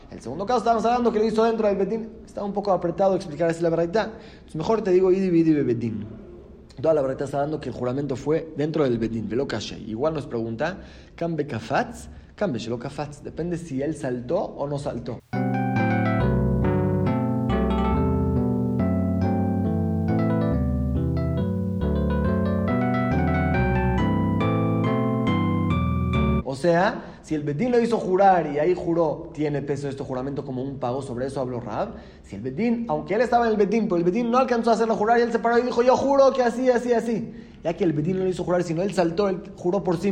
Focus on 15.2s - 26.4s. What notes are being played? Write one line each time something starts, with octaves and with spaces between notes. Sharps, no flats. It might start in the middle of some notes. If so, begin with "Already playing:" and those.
B2 G3 C4 F#5
G5
A2 F#3 C4 G5
F#5
E5
C2 C3 F#3 A3 B4
G2 D3 F#3
B2 A3 C4 A4
C2 C3 F#3 A3 G4
A4
G4
A4
E2 C3 G3
B2 G3 B3
F#2 F#3 A3 C4 E5
G2 F#3 A3 C4 G5
F#2 E3 A3
A2 E3 A3 C4 F#5
E5
B4
D5
D2 C3 G3 B3
E2 C3 E3
E5
G2 F#3 A3 B4
D2 D3 F#3 A3 B4
C5
B4
F#2 F#3 A3 C5
D5
B2 G3 B3 E5
F#5
E5
E2 D3 F#3 C4 G5
F#5
E5
F#5
C2 B2 F#3 G5
A5
G2 E3 A3 C4 B5
A2 E3 A3 C4 D6
B2 A3 C4 C6
G2 E3 B3 C6
E2 B2 F#3 D6
D2 C3 F#3 A3 D6